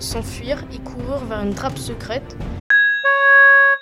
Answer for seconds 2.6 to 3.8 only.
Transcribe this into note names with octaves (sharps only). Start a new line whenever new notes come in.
G#6
C#5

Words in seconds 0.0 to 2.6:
s'enfuirent et coururent vers une trappe secrète